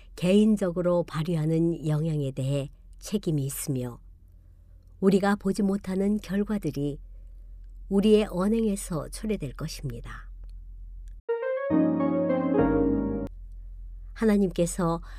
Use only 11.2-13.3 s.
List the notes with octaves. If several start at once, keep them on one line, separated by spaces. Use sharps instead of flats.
A#4
C5
C#5
G2 F3 A#3 C#4 D#4 D#5
C#4 C#5
C4 C5
G#4
G#1 G2 D#3 G#3 A#3 C#4 A#4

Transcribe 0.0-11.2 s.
개인적으로 발휘하는 영향에 대해 책임이 있으며 우리가 보지 못하는 결과들이 우리의 언행에서 초래될 것입니다.